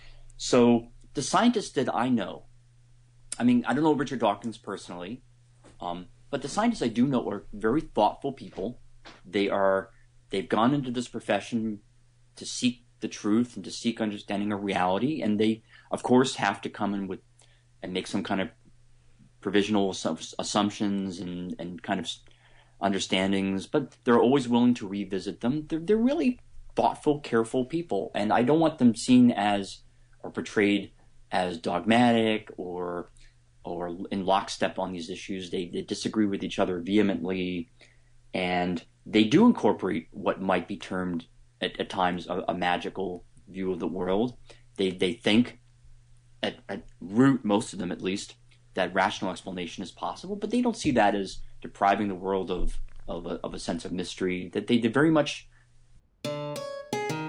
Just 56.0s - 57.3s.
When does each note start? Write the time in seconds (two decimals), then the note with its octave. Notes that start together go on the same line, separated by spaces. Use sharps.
56.25 D3
56.56 C#5
56.93 G#4
57.09 D#3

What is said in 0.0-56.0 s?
So the scientists that I know, I mean, I don't know Richard Dawkins personally, um, but the scientists I do know are very thoughtful people. They are they've gone into this profession to seek the truth and to seek understanding of reality, and they of course have to come in with and make some kind of provisional assumptions and, and kind of understandings, but they're always willing to revisit them. They're, they're really thoughtful, careful people, and I don't want them seen as or portrayed as dogmatic or or in lockstep on these issues. They, they disagree with each other vehemently, and they do incorporate what might be termed at, at times a, a magical view of the world. They they think at, at root, most of them at least, that rational explanation is possible, but they don't see that as depriving the world of of a, of a sense of mystery. That they, they very much